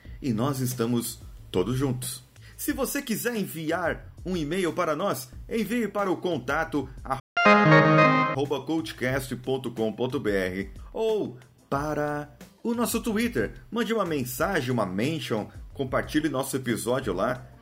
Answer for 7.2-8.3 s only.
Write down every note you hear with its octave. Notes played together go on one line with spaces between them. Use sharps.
F5
G#3 C5 D#5
D#3
A#4 C#5
D#3
C5 D#5
C4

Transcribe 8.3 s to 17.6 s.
coachcast.com.br ou para o nosso Twitter. Mande uma mensagem, uma mention, compartilhe nosso episódio lá.